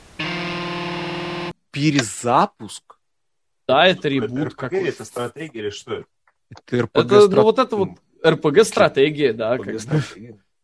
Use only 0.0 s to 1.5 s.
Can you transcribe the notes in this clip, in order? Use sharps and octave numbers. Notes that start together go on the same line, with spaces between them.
D#3 F3